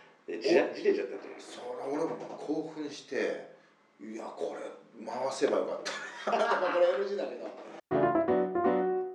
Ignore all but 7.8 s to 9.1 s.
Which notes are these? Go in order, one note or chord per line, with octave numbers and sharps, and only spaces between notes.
C#3 E3 A3 D4 F#4
F4
E4
F#3 B3 D4 F#4
F4
F#3 B3 D4 F#4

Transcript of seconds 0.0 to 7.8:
う。でじらじれちゃったんじゃないそれ俺も興奮していやこれ回せばよかった。これ NG だけど。